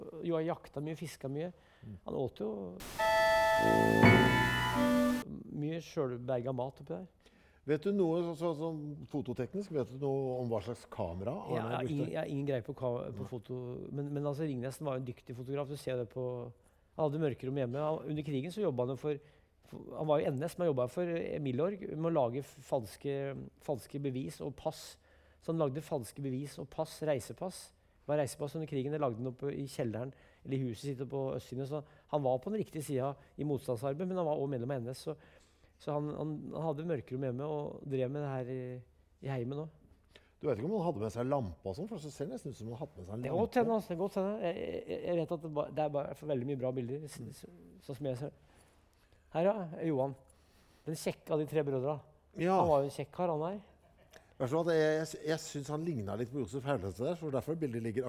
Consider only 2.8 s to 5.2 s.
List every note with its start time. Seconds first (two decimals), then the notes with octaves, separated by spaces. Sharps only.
3.00 E5 A5
3.60 A1
4.03 B1 B5 C#7
4.75 B3 D4